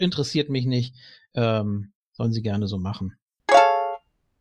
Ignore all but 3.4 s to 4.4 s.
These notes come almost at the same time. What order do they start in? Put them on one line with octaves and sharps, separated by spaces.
G#4 C#5 F5 A4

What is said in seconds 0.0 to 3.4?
Interessiert mich nicht. Ähm, sollen sie gerne so machen.